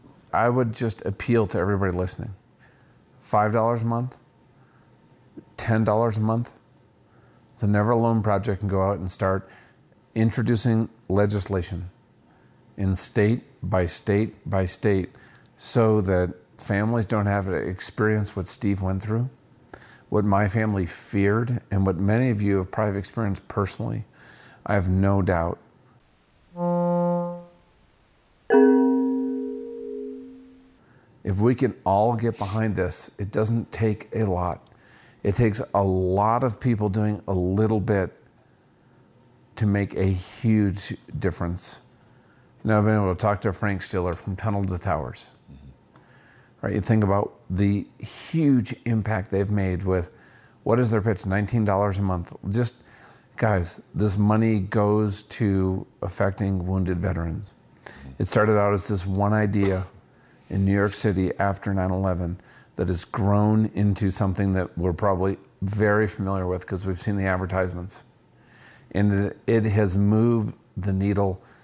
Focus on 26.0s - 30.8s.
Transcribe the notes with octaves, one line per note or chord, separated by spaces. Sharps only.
F3
C4 G#4 A#4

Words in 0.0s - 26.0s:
I would just appeal to everybody listening. $5 a month, $10 a month. The Never Alone Project can go out and start introducing legislation in state by state by state so that families don't have to experience what Steve went through, what my family feared, and what many of you have probably experienced personally. I have no doubt.